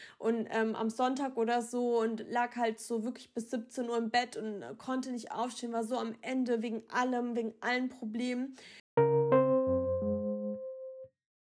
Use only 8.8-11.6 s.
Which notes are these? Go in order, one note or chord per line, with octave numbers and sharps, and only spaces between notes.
C#3 A#4
C4 C5
F#2
G#3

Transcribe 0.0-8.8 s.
und ähm, am Sonntag oder so und lag halt so wirklich bis 17 Uhr im Bett und konnte nicht aufstehen, war so am Ende wegen allem, wegen allen Problemen.